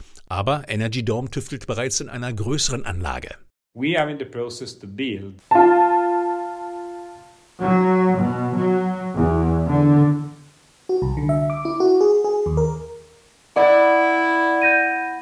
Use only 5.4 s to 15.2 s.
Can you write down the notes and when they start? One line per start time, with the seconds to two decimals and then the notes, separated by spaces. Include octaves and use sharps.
5.51 F4 A5
7.60 F#3
8.18 B2
8.56 F#3
9.15 E2
9.67 D3
10.89 F#4
11.02 C2
11.17 D3
11.29 E5
11.50 D6
11.65 E4
11.80 F#4
12.01 G#4
12.24 G#4
12.46 D#2
12.57 A#4
13.56 B3 E4 D5
14.62 G6 A#6 D#7